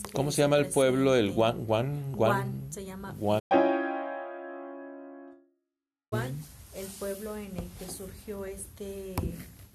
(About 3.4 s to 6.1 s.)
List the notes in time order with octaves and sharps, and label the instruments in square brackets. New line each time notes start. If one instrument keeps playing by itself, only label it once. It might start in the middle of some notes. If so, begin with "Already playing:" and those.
[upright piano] C#4 E4 F4 C#5 D#5 G5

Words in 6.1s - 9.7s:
Guan, el pueblo en el que surgió este